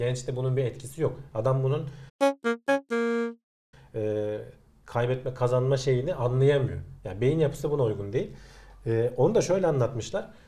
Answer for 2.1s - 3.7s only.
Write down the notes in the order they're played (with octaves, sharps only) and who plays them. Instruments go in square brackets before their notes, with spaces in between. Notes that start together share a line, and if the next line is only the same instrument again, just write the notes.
[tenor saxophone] C#4
A#3
C#4
A#3